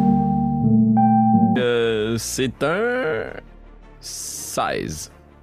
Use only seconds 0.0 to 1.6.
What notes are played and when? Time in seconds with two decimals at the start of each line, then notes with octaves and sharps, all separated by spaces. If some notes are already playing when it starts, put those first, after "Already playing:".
Already playing: D2 D3 G3 A#3 G5
0.61 A#2 A3
0.97 G5
1.34 A2 F#3 A#3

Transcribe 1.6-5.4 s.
euh, c'est un... 16.